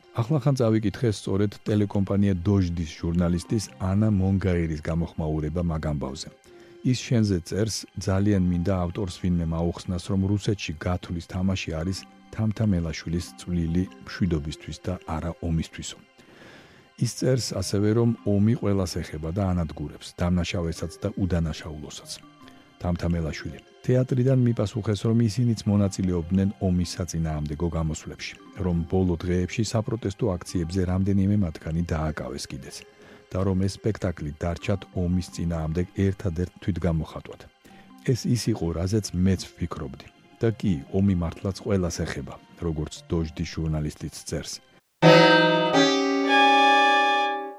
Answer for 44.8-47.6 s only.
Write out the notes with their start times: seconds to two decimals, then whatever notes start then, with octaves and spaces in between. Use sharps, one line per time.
45.02 E3 F#3 D#4
45.73 C#4 G4
46.26 D5 G#5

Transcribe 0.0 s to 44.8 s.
ახლახან წავიკითხე სწორედ ტელეკომპანია დოჟდის ჟურნალისტის ანა მონგაირის გამოხმაურება მაგამბავზე. ის შენზე წერს, ძალიან მინდა ავტორს ვინმე მაუხსნას, რომ რუსეთში გათვლის თამაში არის თამთა მელაშვილის წვლილი მშვიდობისთვის და არა ომისთვისო. ის წერს ასევე რომ ომი ყველას ეხება და ანადგურებს დამნაშავესაც და უდანაშაულოსაც. თამთამელაშვილი თეატრიდან მიპასუხეს რომ ისინიც მონაწილეობდნენ ომის საწინააღმდეგო გამოსვლებში რომ ბოლო დღეებში საპროტესტო აქციებზე რამდენიმე მათგანი დააკავეს კიდეც და რომ ეს სპექტაკლი დარჩათ ომის წინააღმდეგ ერთადერთ თვითგამოხატვად. ეს ის იყო რაზეც მეც ვფიქრობდი. და კი ომი მართლაც ყველას ეხება როგორც დოჟდის ჟურნალისტიც წერს